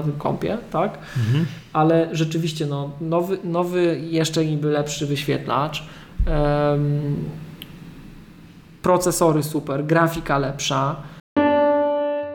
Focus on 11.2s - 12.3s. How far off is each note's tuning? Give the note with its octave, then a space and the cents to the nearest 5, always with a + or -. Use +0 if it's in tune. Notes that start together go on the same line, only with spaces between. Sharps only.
D4 -15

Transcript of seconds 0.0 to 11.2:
tym kompie, tak? Mhm. Ale rzeczywiście, no, nowy, nowy jeszcze niby lepszy wyświetlacz, em, procesory super, grafika lepsza,